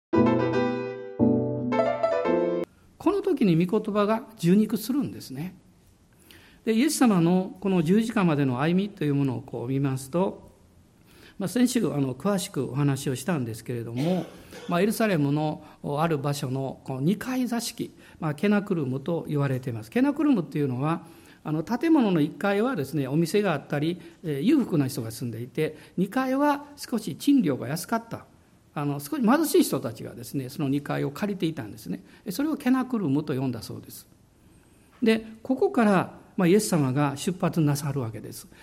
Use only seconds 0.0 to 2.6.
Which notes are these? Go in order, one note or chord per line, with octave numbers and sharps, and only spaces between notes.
B2 A3 E4 G4 B4
A4 C5
G4 B4
G4 B4
B2 A3 D4 A4
A4 C5
E5
D5 F5
E5
B4 D5
F3 B3 E4 A4 C5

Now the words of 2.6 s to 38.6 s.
この時に御言葉が受肉するんですね。でイエス様のこの十字架までの歩みというものをこう見ますと、まあ、先週あの詳しくお話をしたんですけれども、まあ、エルサレムの ある場所のこの2階座敷、まあ、ケナクルムと言われています。ケナクルムっていうのは あの建物の1階はですねお店があったり、えー、裕福な人が住んでいて2階は少し賃料が安かった あの少し貧しい人たちがですねその2階を借りていたんですねそれをケナクルムと呼んだそうです でここからまあ、イエス様が出発なさるわけです。